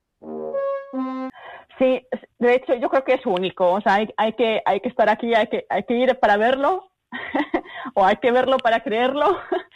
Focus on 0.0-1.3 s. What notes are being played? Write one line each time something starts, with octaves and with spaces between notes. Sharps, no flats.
D#2
C#5
C4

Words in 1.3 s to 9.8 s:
Sí, de hecho yo creo que es único, o sea, hay, hay, que, hay que estar aquí, hay que, hay que ir para verlo o hay que verlo para creerlo